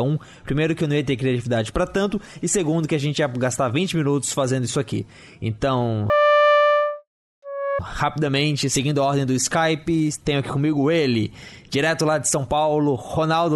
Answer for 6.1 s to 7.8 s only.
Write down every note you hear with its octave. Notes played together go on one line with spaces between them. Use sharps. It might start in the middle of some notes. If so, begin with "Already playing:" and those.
Already playing: D5
C#5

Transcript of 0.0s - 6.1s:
um, primeiro que eu não ia ter criatividade pra tanto, e segundo que a gente ia gastar 20 minutos fazendo isso aqui. Então,